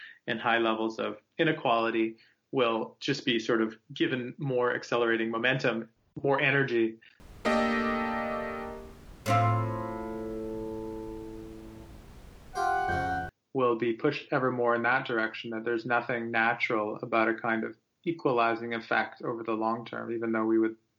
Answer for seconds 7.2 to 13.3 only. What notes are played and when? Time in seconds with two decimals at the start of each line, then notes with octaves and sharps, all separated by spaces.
7.45 A3 A#3 D4 G4 A4 D#5
9.26 A2 C4 F4
12.55 F4 G4 C5 F#5
12.88 F2 G#2 C#3 F3 G6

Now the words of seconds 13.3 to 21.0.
will be pushed ever more in that direction, that there's nothing natural about a kind of equalizing effect over the long term, even though we would